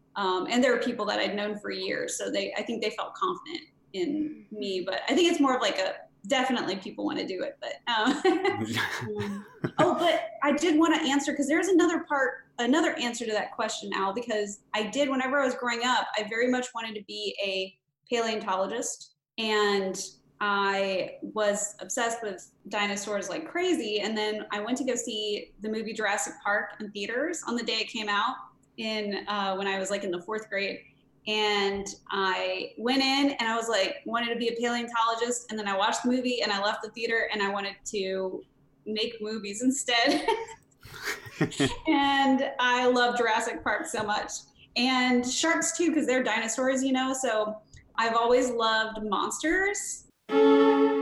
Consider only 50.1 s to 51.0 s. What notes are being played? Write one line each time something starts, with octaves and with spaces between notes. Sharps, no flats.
C#4 A4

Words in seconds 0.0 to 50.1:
Um, and there were people that I'd known for years, so they, I think they felt confident in me. But I think it's more of like a definitely people want to do it, but. Um, oh, but I did want to answer because there's another part, another answer to that question, Al. Because I did whenever I was growing up, I very much wanted to be a paleontologist, and I was obsessed with dinosaurs like crazy. And then I went to go see the movie Jurassic Park in theaters on the day it came out in uh, when I was like in the fourth grade. And I went in and I was like, wanted to be a paleontologist. And then I watched the movie and I left the theater and I wanted to make movies instead. and I love Jurassic Park so much. And sharks too, because they're dinosaurs, you know. So I've always loved monsters.